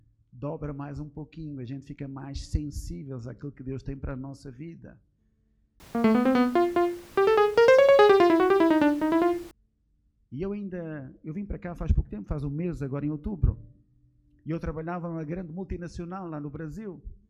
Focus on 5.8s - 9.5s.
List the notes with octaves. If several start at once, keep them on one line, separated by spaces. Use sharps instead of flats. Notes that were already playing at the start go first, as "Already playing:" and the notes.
A#3
A3
B3
C4
B3
F4
F4
G4
A4
G#4
A#4
C5
C#5
C#5
G#4
G4
F4
E4
F#4
G4
E4
D#4
D4
D#4
E4
F4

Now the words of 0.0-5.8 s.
dobra mais um pouquinho, a gente fica mais sensível àquilo que Deus tem para a nossa vida.